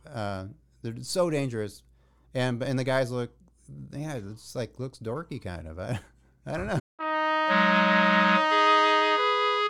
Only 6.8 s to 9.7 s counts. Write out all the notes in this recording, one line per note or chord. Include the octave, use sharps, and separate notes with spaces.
D#4
F#3 G#3
G#4
B4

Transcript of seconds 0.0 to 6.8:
Uh, they're so dangerous, and and the guys look, yeah, it's like looks dorky kind of. I, I don't know.